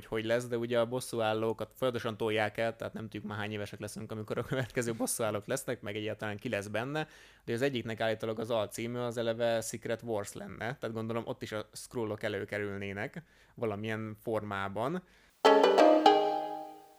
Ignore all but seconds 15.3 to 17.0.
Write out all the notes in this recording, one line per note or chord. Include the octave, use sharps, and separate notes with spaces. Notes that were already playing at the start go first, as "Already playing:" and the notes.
G#3 C#4 A4
G3 B4
F3 D4 D#4
D#3 G#4 G5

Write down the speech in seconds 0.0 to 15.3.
hogy lesz, de ugye a bosszúállókat folyamatosan tolják el, tehát nem tudjuk már hány évesek leszünk, amikor a következő bosszúállók lesznek, meg egyáltalán ki lesz benne, de az egyiknek állítólag az alcímű az eleve Secret Wars lenne, tehát gondolom ott is a scrollok előkerülnének valamilyen formában.